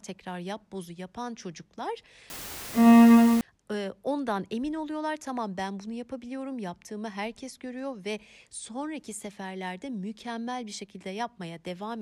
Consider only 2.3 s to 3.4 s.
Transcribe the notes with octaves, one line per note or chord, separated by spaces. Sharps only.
A#3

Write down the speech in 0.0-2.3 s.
tekrar yap bozu yapan çocuklar